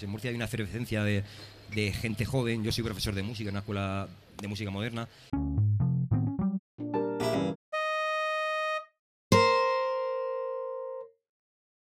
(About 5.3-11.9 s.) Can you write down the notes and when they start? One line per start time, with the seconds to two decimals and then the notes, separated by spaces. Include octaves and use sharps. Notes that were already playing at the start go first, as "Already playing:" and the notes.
5.33 D2 C#4
5.57 G#2
5.80 C3 F3
6.11 A2 D#3 B3 C4
6.27 C#4
6.39 F#3 G3
6.78 A#2 D4
6.94 G3 D4 A#4 A5
7.20 A#1 E4 G4
7.33 G2 C#3 E3
7.73 D#5
9.32 A#4 C5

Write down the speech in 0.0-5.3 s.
En Murcia hay una efervescencia de, de gente joven. Yo soy profesor de música en una escuela de música moderna